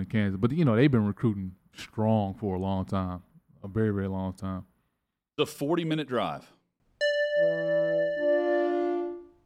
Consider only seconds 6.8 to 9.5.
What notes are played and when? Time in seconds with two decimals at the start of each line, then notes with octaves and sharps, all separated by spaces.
7.01 D5
7.38 E3
8.18 D4 F4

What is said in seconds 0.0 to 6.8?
to Kansas. But you know, they've been recruiting strong for a long time, a very very long time. The 40 minute drive.